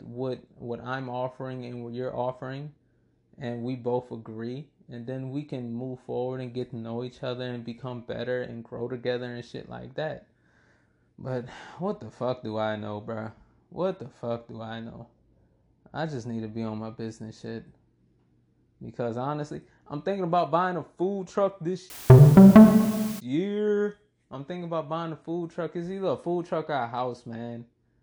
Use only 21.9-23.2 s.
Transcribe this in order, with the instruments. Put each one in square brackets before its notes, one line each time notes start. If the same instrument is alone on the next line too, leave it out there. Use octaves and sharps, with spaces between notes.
[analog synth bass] C3
D3
G3
A3